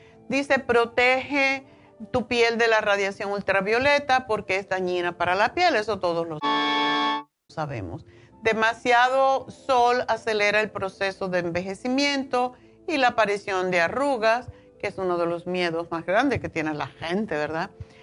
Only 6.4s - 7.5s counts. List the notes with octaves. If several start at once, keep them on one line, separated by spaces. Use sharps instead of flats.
D3 A5 C#6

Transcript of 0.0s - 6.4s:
Dice, protege tu piel de la radiación ultravioleta porque es dañina para la piel, eso todos lo